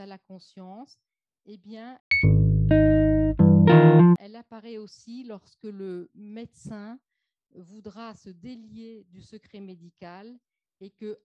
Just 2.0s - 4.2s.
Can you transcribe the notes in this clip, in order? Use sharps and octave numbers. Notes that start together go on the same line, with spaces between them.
C#7
G#1
D#4
G2 E3
D#3 F4 A#4
F3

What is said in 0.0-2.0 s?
la conscience, eh bien,